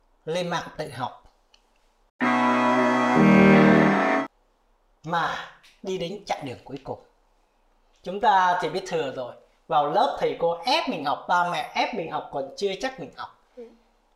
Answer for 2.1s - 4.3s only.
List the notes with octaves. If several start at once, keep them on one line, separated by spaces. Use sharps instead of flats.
B2 C#4 D#4 E5
D#2 G3
C#3 E4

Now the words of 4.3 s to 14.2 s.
mà đi đến chặng đường cuối cùng? Chúng ta chỉ biết thừa rồi vào lớp thầy cô ép mình học ba mẹ ép mình học còn chưa chắc mình học.